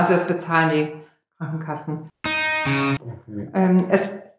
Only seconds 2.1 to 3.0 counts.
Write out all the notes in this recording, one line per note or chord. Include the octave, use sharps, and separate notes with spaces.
D#4
C#3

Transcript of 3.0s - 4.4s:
Okay. Ähm, es,